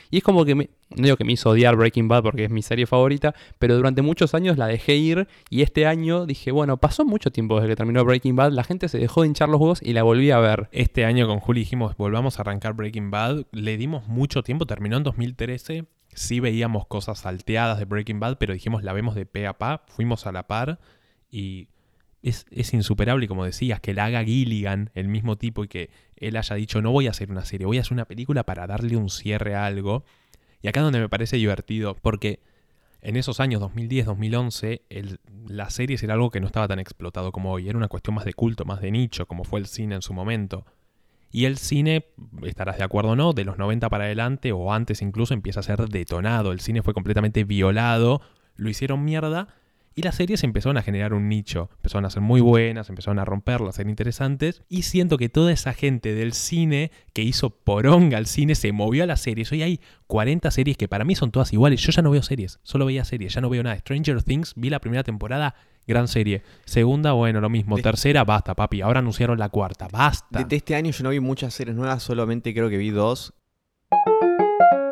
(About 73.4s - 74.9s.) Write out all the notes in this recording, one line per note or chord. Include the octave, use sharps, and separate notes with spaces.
G#5
A4
F4
G#4
F5
C#4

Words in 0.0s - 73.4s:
Y es como que no digo que me hizo odiar Breaking Bad porque es mi serie favorita, pero durante muchos años la dejé ir y este año dije, bueno, pasó mucho tiempo desde que terminó Breaking Bad, la gente se dejó de hinchar los huevos y la volví a ver. Este año con Juli dijimos, volvamos a arrancar Breaking Bad. Le dimos mucho tiempo, terminó en 2013. Sí veíamos cosas salteadas de Breaking Bad, pero dijimos, la vemos de pe a pa. Fuimos a la par y es, es insuperable, y como decías, que la haga Gilligan, el mismo tipo, y que él haya dicho, no voy a hacer una serie, voy a hacer una película para darle un cierre a algo. Y acá es donde me parece divertido, porque en esos años 2010-2011, el- las series era algo que no estaba tan explotado como hoy. Era una cuestión más de culto, más de nicho, como fue el cine en su momento. Y el cine, estarás de acuerdo o no, de los 90 para adelante o antes incluso empieza a ser detonado. El cine fue completamente violado, lo hicieron mierda y las series empezaron a generar un nicho. Empezaron a ser muy buenas, empezaron a romperlas, a ser interesantes. Y siento que toda esa gente del cine que hizo poronga al cine se movió a las series. Hoy hay 40 series que para mí son todas iguales. Yo ya no veo series, solo veía series, ya no veo nada. Stranger Things, vi la primera temporada, gran serie. Segunda, bueno, lo mismo. De- Tercera, basta, papi. Ahora anunciaron la cuarta, basta. De, de este año yo no vi muchas series nuevas, solamente creo que vi dos